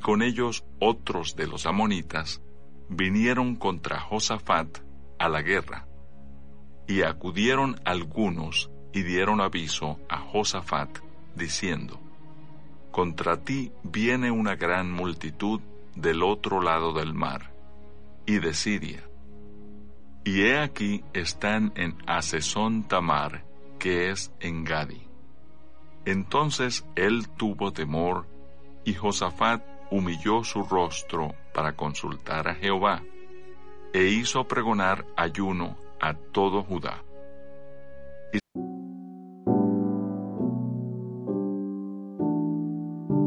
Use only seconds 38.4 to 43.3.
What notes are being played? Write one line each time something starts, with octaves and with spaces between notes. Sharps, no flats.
F#3 C4 F#4
A2 G3 B3 D4 F#4
B2 F#3 A3
G3 D4 G4 C5
E3 A3 D4 F#4
D3 G3 D4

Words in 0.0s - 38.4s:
con ellos otros de los amonitas, vinieron contra Josafat a la guerra. Y acudieron algunos y dieron aviso a Josafat, diciendo, Contra ti viene una gran multitud del otro lado del mar, y de Siria. Y he aquí están en Asesón Tamar, que es en Gadi. Entonces él tuvo temor, y Josafat humilló su rostro para consultar a Jehová, e hizo pregonar ayuno a todo Judá. Y